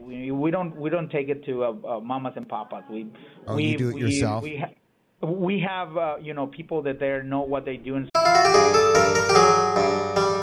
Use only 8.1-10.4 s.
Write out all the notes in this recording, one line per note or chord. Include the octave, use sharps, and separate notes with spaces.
E4
F4
F#4
G4
G2 G#4
A4
G2 A#4
A#4
G4
F#3 G#4
G2
G3